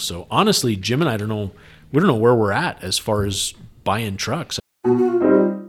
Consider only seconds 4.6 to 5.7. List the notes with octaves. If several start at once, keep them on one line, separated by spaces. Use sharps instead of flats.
B2 F#4
F#4
F4
G3 C4 D#4
F4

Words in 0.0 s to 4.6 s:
So honestly, Jim and I don't know we don't know where we're at as far as buying trucks.